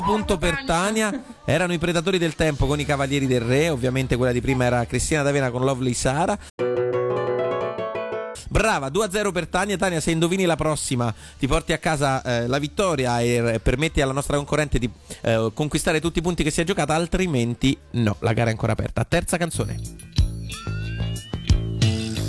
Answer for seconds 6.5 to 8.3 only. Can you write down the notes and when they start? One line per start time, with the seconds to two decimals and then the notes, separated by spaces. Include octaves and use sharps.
6.59 B2 D5
6.77 B2
6.93 B2 C#5
7.10 G#3
7.16 D5
7.27 B2
7.39 E5
7.44 G#3
7.51 C#5
7.61 A3 D5
7.78 A3 C#5
7.95 A3 B4
8.12 A3 A4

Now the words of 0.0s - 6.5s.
punto per Tania. Erano i Predatori del Tempo con i Cavalieri del Re. Ovviamente quella di prima era Cristina D'Avena con Lovely Sara.